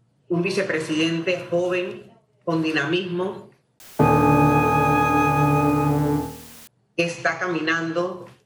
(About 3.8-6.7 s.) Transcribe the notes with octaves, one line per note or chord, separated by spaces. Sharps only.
D#1 D3 G#5 D#6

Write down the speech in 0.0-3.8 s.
un vicepresidente joven, con dinamismo,